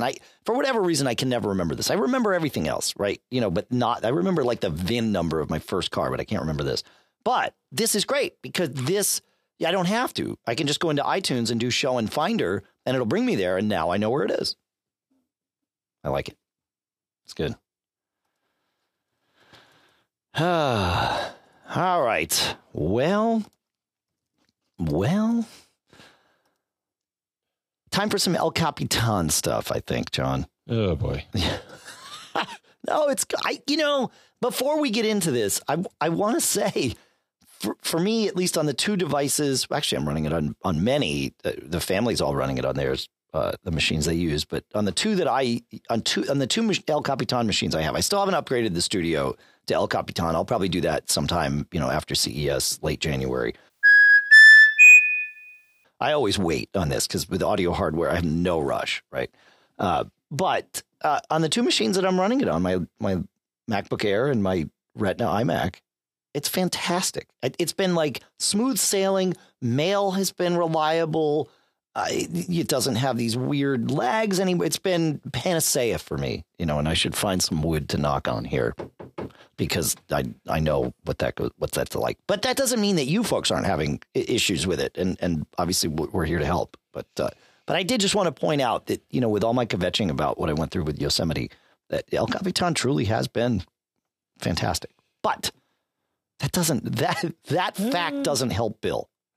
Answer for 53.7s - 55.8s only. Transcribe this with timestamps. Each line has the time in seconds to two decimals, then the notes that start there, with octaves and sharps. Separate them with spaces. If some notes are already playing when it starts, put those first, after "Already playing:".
53.84 G#6
54.31 A6
54.79 D#7